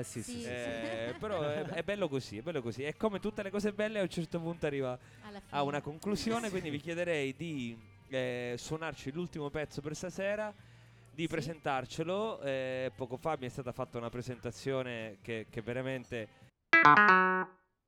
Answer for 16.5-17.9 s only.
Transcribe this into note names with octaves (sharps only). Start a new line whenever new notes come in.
E4
D3
G#3
F#3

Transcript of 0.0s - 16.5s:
Eh, sì, sì, Sì. sì. Eh, però è, è bello così, è bello così. E come tutte le cose belle a un certo punto arriva a una conclusione, quindi vi chiederei di eh, suonarci l'ultimo pezzo per stasera, di Sì. presentarcelo. Eh, poco fa mi è stata fatta una presentazione che, che veramente